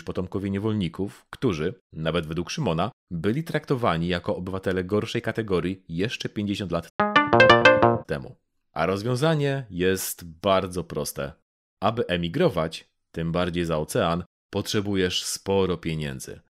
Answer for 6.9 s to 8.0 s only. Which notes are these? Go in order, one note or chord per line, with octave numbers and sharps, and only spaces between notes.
G#3
D4 D5
A#2
C5
A#2 D5
D4 C5
A#2